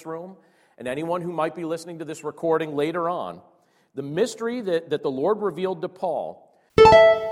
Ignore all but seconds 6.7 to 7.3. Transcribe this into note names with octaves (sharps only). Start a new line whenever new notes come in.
A4
A5
E5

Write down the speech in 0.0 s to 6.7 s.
room and anyone who might be listening to this recording later on, the mystery that, that the Lord revealed to Paul